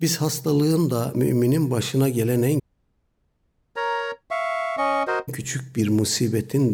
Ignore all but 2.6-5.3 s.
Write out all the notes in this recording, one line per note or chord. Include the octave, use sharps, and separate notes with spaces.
A#4 C#5 A#5
E5 F5 C#6
C#4 D#5 C#6
F#4 A#4 C5 D#5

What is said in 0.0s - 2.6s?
Biz hastalığın da müminin başına gelen en